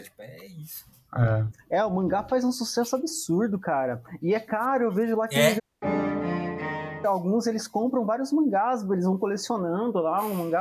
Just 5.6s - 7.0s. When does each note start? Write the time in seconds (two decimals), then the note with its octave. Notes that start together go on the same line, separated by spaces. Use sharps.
5.82 F2 D3 G3 G#3 D4 G#4
6.21 F3
6.58 D#3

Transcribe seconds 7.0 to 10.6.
alguns eles compram vários mangás, eles vão colecionando lá um mangá.